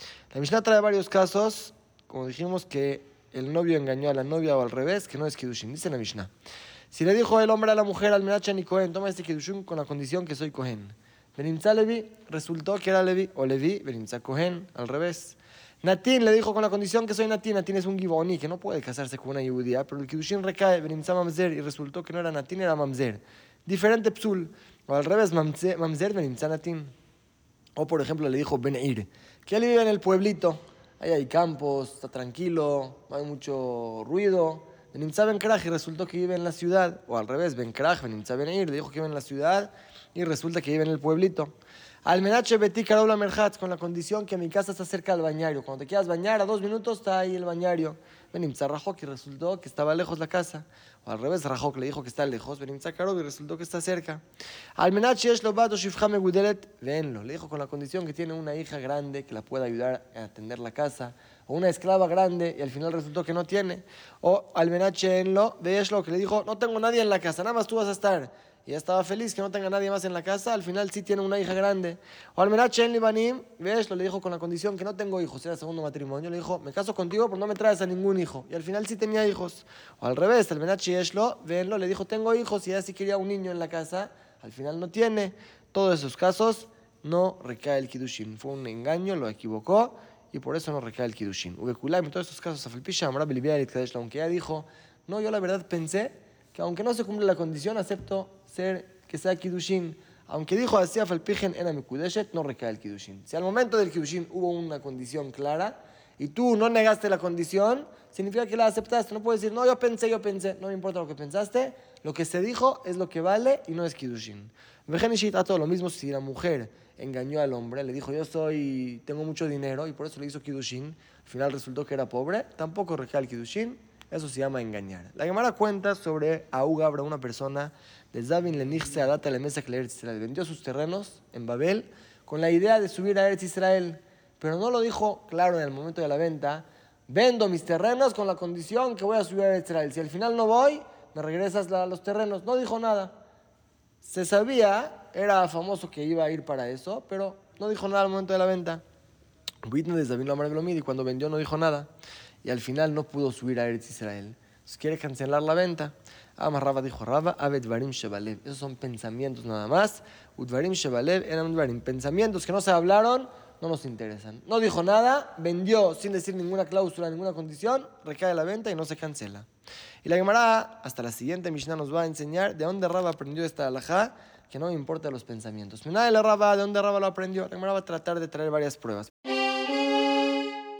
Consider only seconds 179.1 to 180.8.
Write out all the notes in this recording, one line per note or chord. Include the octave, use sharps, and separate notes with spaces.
C4 G4
C#4 G#4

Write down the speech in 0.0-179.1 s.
La Mishnah trae varios casos, como dijimos, que el novio engañó a la novia o al revés, que no es Kidushin. Dice la Mishnah. Si le dijo el hombre a la mujer, al Menacha ni Cohen, toma este Kidushin con la condición que soy Cohen. Benimza Levi, resultó que era Levi, o Levi, Benimza Cohen, al revés. Natín le dijo con la condición que soy Natín, Natín es un Giboni, que no puede casarse con una judía, pero el Kidushin recae, Benimza Mamzer, y resultó que no era Natín, era Mamzer. Diferente psul, o al revés, Mamzer, Benimza Natín. O por ejemplo le dijo Beneir, que él vive en el pueblito, ahí hay campos, está tranquilo, no hay mucho ruido. Benimza Ben y resultó que vive en la ciudad, o al revés, Ben Krach, Benimza Beneir, le dijo que vive en la ciudad y resulta que vive en el pueblito. Almenache Betí Carola Merhatz, con la condición que mi casa está cerca del bañario. Cuando te quieras bañar, a dos minutos está ahí el bañario. Benimza Rajok y resultó que estaba lejos la casa. O al revés, Rajok le dijo que está lejos. Benimza Karov y resultó que está cerca. Almenache Eshlobato Shifhame Gudelet, venlo. Le dijo con la condición que tiene una hija grande que la pueda ayudar a atender la casa. O una esclava grande y al final resultó que no tiene. O Almenache Enlo, Eshlo, que le dijo, no tengo nadie en la casa, nada más tú vas a estar y ya estaba feliz que no tenga nadie más en la casa, al final sí tiene una hija grande. O al Libanim, ves, le dijo con la condición que no tengo hijos, era segundo matrimonio, le dijo, me caso contigo, pero no me traes a ningún hijo. Y al final sí tenía hijos. O al revés, al Menachi Eshlo, venlo, le dijo, tengo hijos y ya sí quería un niño en la casa, al final no tiene. Todos esos casos no recae el Kidushin. Fue un engaño, lo equivocó y por eso no recae el Kidushin. en todos estos casos, aunque ya dijo, no, yo la verdad pensé que aunque no se cumple la condición, acepto ser que sea Kidushin. Aunque dijo así, Falpigen era mi Kudeshet, no recae el Kidushin. Si al momento del Kidushin hubo una condición clara y tú no negaste la condición, significa que la aceptaste. No puedes decir, no, yo pensé, yo pensé. No me importa lo que pensaste. Lo que se dijo es lo que vale y no es Kidushin. a todo lo mismo si la mujer engañó al hombre, le dijo, yo soy, tengo mucho dinero y por eso le hizo Kidushin. Al final resultó que era pobre. Tampoco recae el Kidushin eso se llama engañar. La Gemara cuenta sobre Augabra, una persona de Zabin Lenixse Adata le Mesa Israel. Vendió sus terrenos en Babel con la idea de subir a Eretz Israel, pero no lo dijo claro en el momento de la venta. Vendo mis terrenos con la condición que voy a subir a Eretz Israel. Si al final no voy, me regresas a los terrenos. No dijo nada. Se sabía, era famoso que iba a ir para eso, pero no dijo nada al momento de la venta. Y cuando vendió no dijo nada y al final no pudo subir a Eretz Israel. Entonces quiere cancelar la venta. Ama Raba dijo Raba, Abedvarim Shebalev. Esos son pensamientos nada más. Udvarim Shebalev eran Udvarim. Pensamientos que no se hablaron, no nos interesan. No dijo nada, vendió sin decir ninguna cláusula, ninguna condición, recae la venta y no se cancela. Y la Gemara, hasta la siguiente Mishnah, nos va a enseñar de dónde Raba aprendió esta alajá, que no importa los pensamientos. Mina de la Raba, de dónde Raba lo aprendió. La Gemara va a tratar de traer varias pruebas.